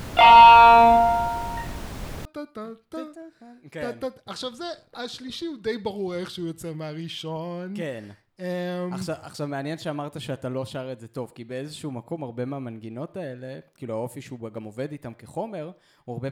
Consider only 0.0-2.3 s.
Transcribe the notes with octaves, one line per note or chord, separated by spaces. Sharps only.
F5 A#5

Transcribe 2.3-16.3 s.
טה טה טה טה טה עכשיו זה, השלישי הוא די ברור איך שהוא יוצא מהראשון. כן. Um, עכשיו, עכשיו מעניין שאמרת שאתה לא שר את זה טוב, כי באיזשהו מקום הרבה מהמנגינות האלה, כאילו האופי שהוא גם עובד איתם כחומר, הוא הרבה